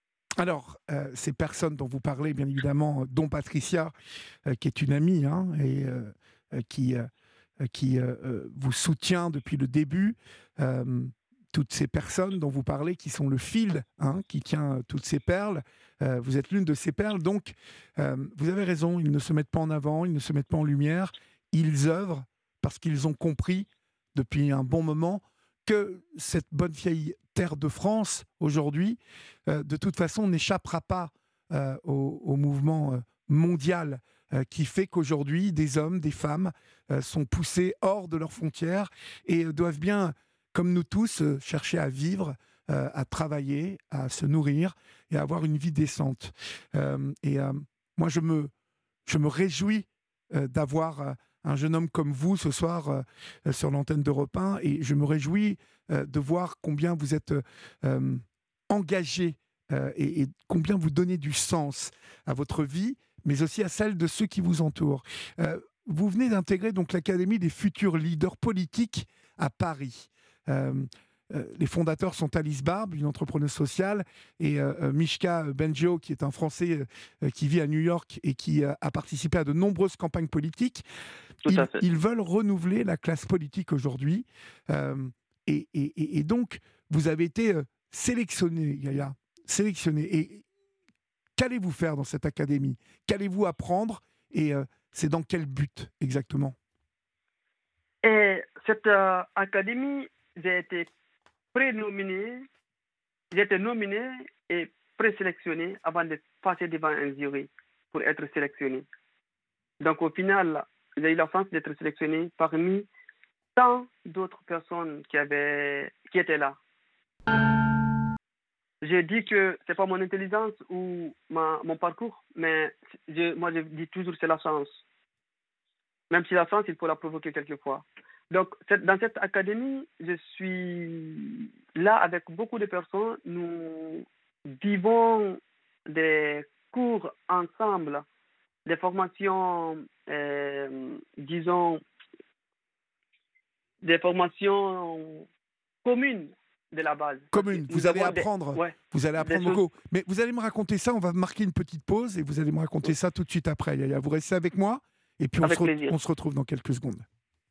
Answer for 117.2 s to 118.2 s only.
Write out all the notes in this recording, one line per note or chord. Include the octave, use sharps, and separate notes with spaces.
C2 C#3 A3 A5 F6 G6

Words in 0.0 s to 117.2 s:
Alors, euh, ces personnes dont vous parlez, bien évidemment, dont Patricia, euh, qui est une amie hein, et euh, qui, qui vous soutient depuis le début, toutes ces personnes dont vous parlez, qui sont le fil hein, qui tient toutes ces perles. Euh, vous êtes l'une de ces perles. Donc, euh, vous avez raison, ils ne se mettent pas en avant, ils ne se mettent pas en lumière. Ils œuvrent parce qu'ils ont compris depuis un bon moment que cette bonne vieille terre de France, aujourd'hui, euh, de toute façon, n'échappera pas au, au, mouvement mondial qui fait qu'aujourd'hui, des hommes, des femmes sont poussés hors de leurs frontières et doivent bien comme nous tous, euh, chercher à vivre, euh, à travailler, à se nourrir et à avoir une vie décente. Euh, et moi, je me, je me réjouis d'avoir un jeune homme comme vous ce soir sur l'antenne d'Europe 1 et je me réjouis de voir combien vous êtes engagé et, combien vous donnez du sens à votre vie, mais aussi à celle de ceux qui vous entourent. vous venez d'intégrer donc l'Académie des futurs leaders politiques à Paris. Euh, les fondateurs sont Alice Barbe, une entrepreneuse sociale, et euh, euh, Mishka Benjo, qui est un Français qui vit à New York et qui a participé à de nombreuses campagnes politiques. Ils, veulent renouveler la classe politique aujourd'hui. Et, donc, vous avez été sélectionné, Yaya, sélectionné. Et qu'allez-vous faire dans cette académie? Qu'allez-vous apprendre? Et c'est dans quel but exactement? Et Cette académie, j'ai été pré-nominé, j'étais nominé et présélectionné avant de passer devant un jury pour être sélectionné. Donc au final, j'ai eu la chance d'être sélectionné parmi tant d'autres personnes qui, avaient, qui étaient là.